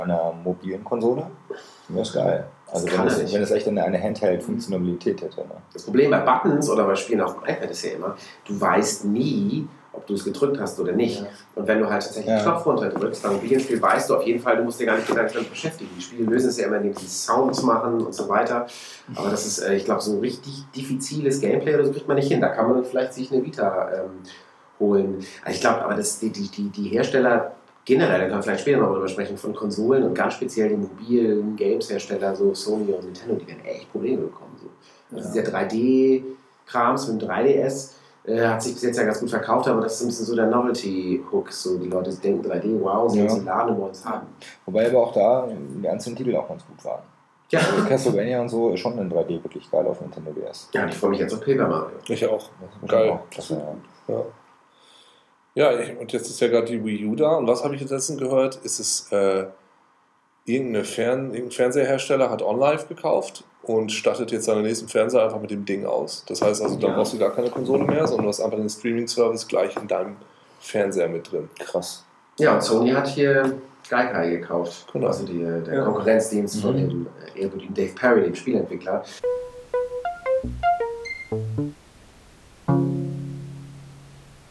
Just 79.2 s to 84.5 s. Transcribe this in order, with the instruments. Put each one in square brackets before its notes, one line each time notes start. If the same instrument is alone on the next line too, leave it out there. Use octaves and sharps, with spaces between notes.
[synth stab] B4
B4
F5
C5
B1
F5
A#4
C7
A2
D3
[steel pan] C#3 F3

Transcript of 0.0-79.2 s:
einer mobilen Konsole. wäre ist geil. Also Das wenn es, wenn es echt eine, eine Handheld-Funktionalität hätte. Ne? Das Problem bei Buttons oder bei Spielen auf dem iPad ist ja immer, du weißt nie, ob du es gedrückt hast oder nicht. Ja. Und wenn du halt tatsächlich Ja. den Knopf runterdrückst, dann wie im Spiel weißt du auf jeden Fall, du musst dir gar nicht Gedanken damit beschäftigen. Die Spiele lösen es ja immer, indem sie Sounds machen und so weiter. Aber das ist, äh, ich glaube, so richtig diffiziles Gameplay oder so kriegt man nicht hin. Da kann man vielleicht sich eine Vita ähm, holen. Also ich glaube, aber das, die, die, die, die Hersteller generell, da können wir vielleicht später noch drüber sprechen, von Konsolen und ganz speziell die mobilen Games-Hersteller, so Sony und Nintendo, die werden echt Probleme bekommen. So. Also Ja. dieser 3D-Krams mit dem 3DS äh, hat sich bis jetzt ja ganz gut verkauft, aber das ist ein bisschen so der Novelty-Hook. So, die Leute denken 3D, wow, sie Ja. sie laden wollen es haben. Wobei aber auch da die einzelnen Titel auch ganz gut waren. Ja, Also Castlevania und so ist schon in 3D wirklich geil auf Nintendo DS. ja ich freue mich jetzt auf Paper Mario. Ich auch. Geil. auch klasse, ja. Ja. Ja, ich, und jetzt ist ja gerade die Wii U da. Und was habe ich jetzt letztens gehört? Ist es äh, irgendeine Fern, irgendein Fernseherhersteller hat OnLive gekauft und stattet jetzt seinen nächsten Fernseher einfach mit dem Ding aus. Das heißt also, da Ja. brauchst du gar keine Konsole mehr, sondern du hast einfach den Streaming-Service gleich in deinem Fernseher mit drin. Krass. Ja, und Sony hat hier Gaikai gekauft. Genau. Also die, der Ja. Konkurrenzdienst von Mhm. dem äh, ehrwürdigen Dave Perry, dem Spielentwickler.